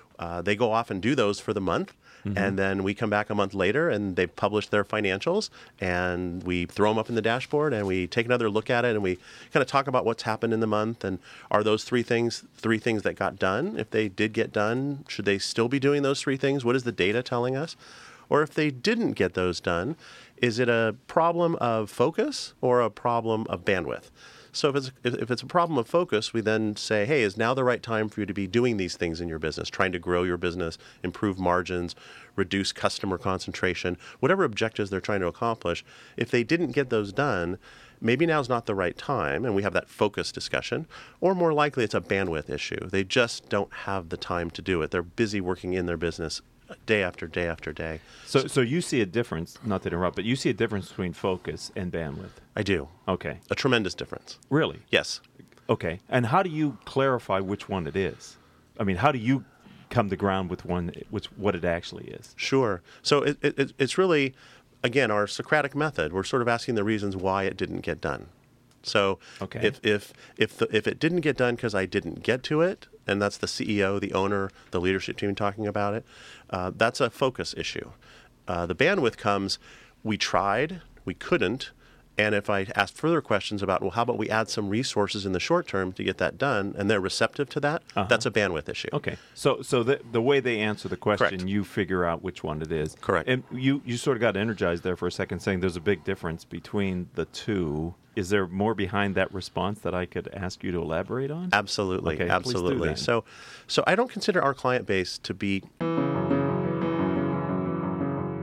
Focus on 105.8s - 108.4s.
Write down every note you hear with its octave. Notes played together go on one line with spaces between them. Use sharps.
E3
C#3
F#2
C#3
F#2
E3
E3
F#2
C#3
E3
F#2
E3
F#2
C#3
F#2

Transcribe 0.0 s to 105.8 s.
Uh, they go off and do those for the month. And then we come back a month later and they publish their financials and we throw them up in the dashboard and we take another look at it and we kind of talk about what's happened in the month and are those three things three things that got done? If they did get done, should they still be doing those three things? What is the data telling us? Or if they didn't get those done, is it a problem of focus or a problem of bandwidth? So if it's if it's a problem of focus, we then say, hey, is now the right time for you to be doing these things in your business, trying to grow your business, improve margins, reduce customer concentration, whatever objectives they're trying to accomplish. If they didn't get those done, maybe now's not the right time, and we have that focus discussion. Or more likely, it's a bandwidth issue. They just don't have the time to do it. They're busy working in their business day after day after day. So, so you see a difference, not to interrupt, but you see a difference between focus and bandwidth. I do. Okay. A tremendous difference. Really? Yes. Okay. And how do you clarify which one it is? I mean, how do you come to ground with one, which what it actually is? Sure. So it, it, it's really, again, our Socratic method. We're sort of asking the reasons why it didn't get done. So Okay. if if if the, if it didn't get done because I didn't get to it, and that's the CEO, the owner, the leadership team talking about it, uh, that's a focus issue. Uh, the bandwidth comes. We tried, we couldn't, and if I ask further questions about, well, how about we add some resources in the short term to get that done, and they're receptive to that, that's a bandwidth issue. Uh-huh. Okay. So, so the the way they answer the question, Correct. you figure out which one it is. Correct. And you you sort of got energized there for a second, saying there's a big difference between the two. Is there more behind that response that I could ask you to elaborate on? Absolutely, Okay, absolutely. So, so I don't consider our client base to be